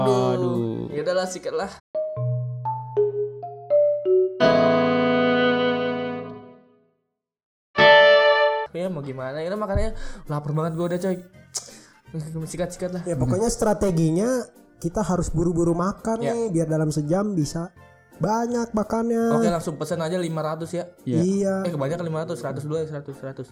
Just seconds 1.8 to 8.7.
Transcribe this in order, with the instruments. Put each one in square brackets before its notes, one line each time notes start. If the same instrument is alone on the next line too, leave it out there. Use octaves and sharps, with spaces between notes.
[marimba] D#5
B2
A5
G#4
F5
D5
F#4
[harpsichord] A1 G#3 E4 [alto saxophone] B3
[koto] A4 E5 A5 [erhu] D5